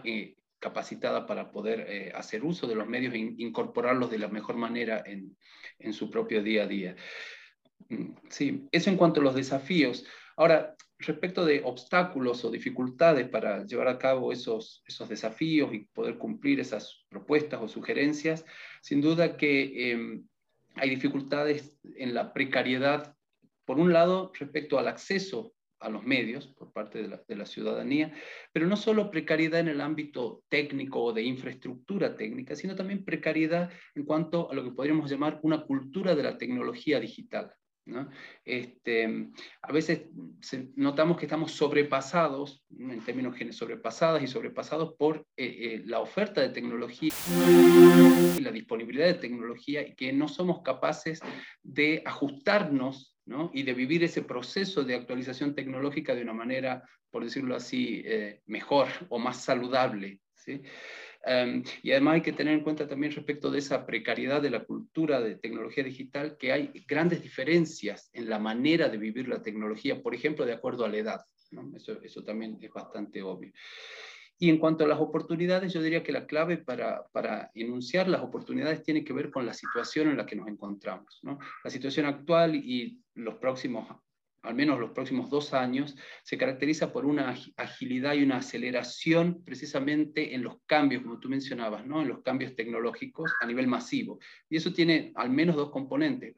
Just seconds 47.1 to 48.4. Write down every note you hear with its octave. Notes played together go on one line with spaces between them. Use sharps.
F3 C4 F4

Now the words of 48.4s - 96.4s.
y la disponibilidad de tecnología y que no somos capaces de ajustarnos y de vivir ese proceso de actualización tecnológica de una manera, por decirlo así, eh, mejor o más saludable. ¿sí? Em, y además hay que tener en cuenta también respecto de esa precariedad de la cultura de tecnología digital, que hay grandes diferencias en la manera de vivir la tecnología, por ejemplo, de acuerdo a la edad. Eso, eso también es bastante obvio. Y en cuanto a las oportunidades, yo diría que la clave para, para, enunciar las oportunidades tiene que ver con la situación en la que nos encontramos. ¿no? La situación actual y los próximos al menos los próximos dos años, se caracteriza por una agilidad y una aceleración precisamente en los cambios, como tú mencionabas, ¿no? en los cambios tecnológicos a nivel masivo. Y eso tiene al menos dos componentes.